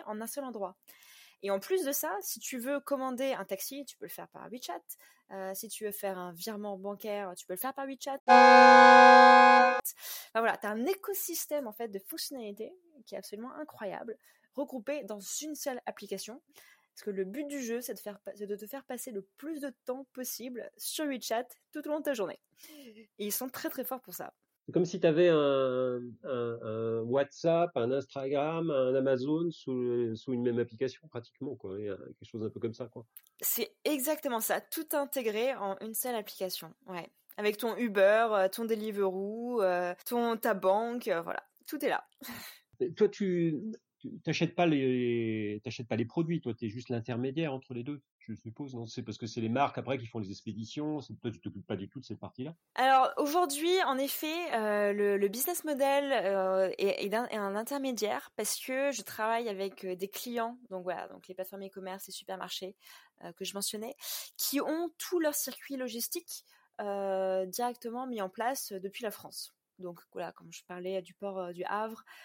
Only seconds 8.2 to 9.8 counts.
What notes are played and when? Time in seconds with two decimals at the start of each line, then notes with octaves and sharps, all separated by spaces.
8.29 B3 C5 F#5 G#5